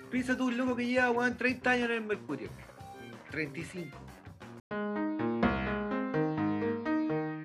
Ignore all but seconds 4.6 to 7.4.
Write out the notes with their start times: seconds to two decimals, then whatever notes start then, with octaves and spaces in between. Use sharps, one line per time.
4.71 G#3
4.96 D#4
5.19 A#2
5.43 C2
5.66 G#3
5.91 C4
6.14 D#3
6.37 G#2
6.61 A#3
6.85 D#4
7.09 D#3